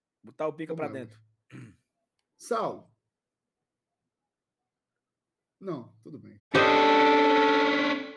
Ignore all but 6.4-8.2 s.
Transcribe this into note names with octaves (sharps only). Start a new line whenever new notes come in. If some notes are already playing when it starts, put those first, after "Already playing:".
C#4 D4 G4 A4 C5 D#5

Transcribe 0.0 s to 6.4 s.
Botar o Pica é? dentro. Saulo. Não, tudo bem.